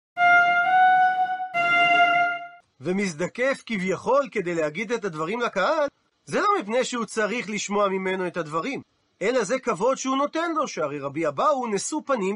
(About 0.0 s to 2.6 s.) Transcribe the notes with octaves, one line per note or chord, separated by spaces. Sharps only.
F5
F#5
F5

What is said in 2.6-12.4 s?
ומזדקף כביכול כדי להגיד את הדברים לקהל, זה לא מפני שהוא צריך לשמוע ממנו את הדברים, אלא זה כבוד שהוא נותן לו, שהרי רבי אבאו נשוא פנים